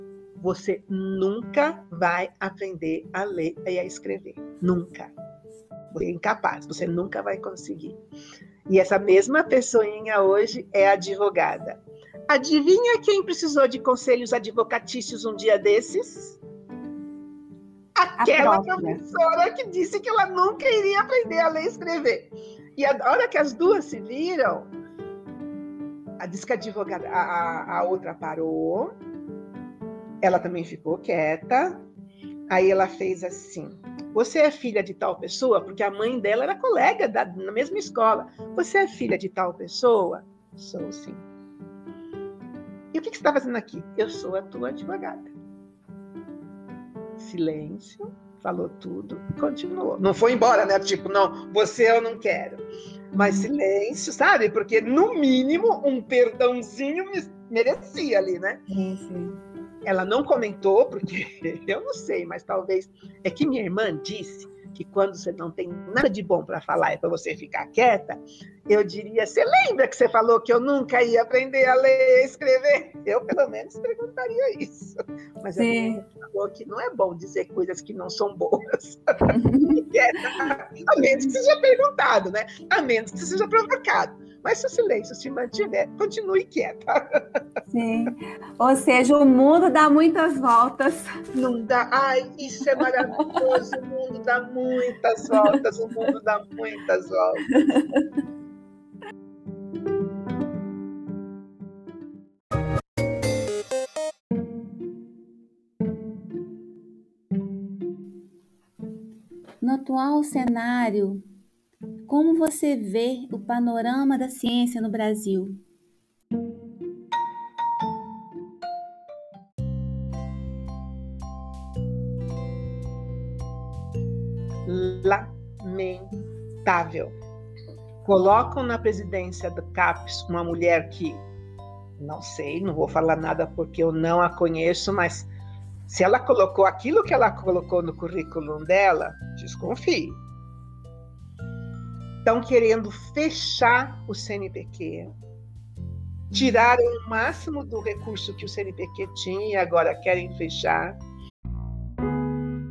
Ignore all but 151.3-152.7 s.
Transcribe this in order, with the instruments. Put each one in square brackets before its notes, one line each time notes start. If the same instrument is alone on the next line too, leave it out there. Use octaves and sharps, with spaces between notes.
[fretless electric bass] A#1
[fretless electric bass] D2 [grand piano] B3 G#4